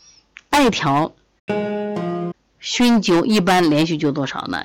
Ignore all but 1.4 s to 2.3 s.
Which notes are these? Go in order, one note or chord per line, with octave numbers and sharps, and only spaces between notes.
G#3
F3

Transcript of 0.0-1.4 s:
艾条